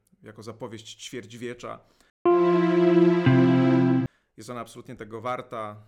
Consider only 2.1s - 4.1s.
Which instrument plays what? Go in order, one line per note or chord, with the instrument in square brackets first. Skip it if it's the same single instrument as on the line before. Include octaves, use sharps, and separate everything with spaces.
[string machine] F3 E4 [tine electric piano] F4
[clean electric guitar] C3